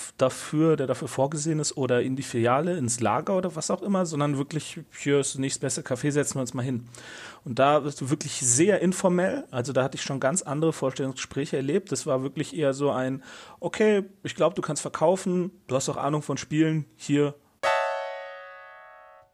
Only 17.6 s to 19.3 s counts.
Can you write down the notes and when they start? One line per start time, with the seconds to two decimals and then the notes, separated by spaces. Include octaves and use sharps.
17.63 C#5 D#5 E5 F#5 A5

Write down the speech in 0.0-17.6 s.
dafür, der dafür vorgesehen ist, oder in die Filiale, ins Lager oder was auch immer, sondern wirklich, hier ist das nächstbeste Café, setzen wir uns mal hin. Und da bist du wirklich sehr informell, also da hatte ich schon ganz andere Vorstellungsgespräche erlebt. Das war wirklich eher so ein, okay, ich glaube, du kannst verkaufen, du hast auch Ahnung von Spielen, hier